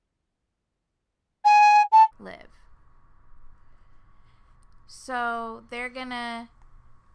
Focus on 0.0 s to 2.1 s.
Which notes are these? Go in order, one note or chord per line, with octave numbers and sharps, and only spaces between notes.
G#5
A5